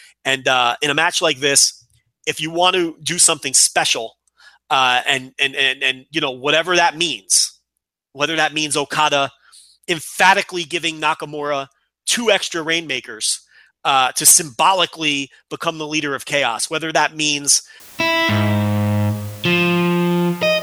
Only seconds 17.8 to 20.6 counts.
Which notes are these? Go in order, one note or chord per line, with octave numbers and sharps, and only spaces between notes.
E4
G#2
F3
D#5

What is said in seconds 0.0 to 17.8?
And uh, in a match like this, if you want to do something special, uh, and and and and you know whatever that means, whether that means Okada emphatically giving Nakamura two extra rainmakers uh, to symbolically become the leader of chaos. Whether that means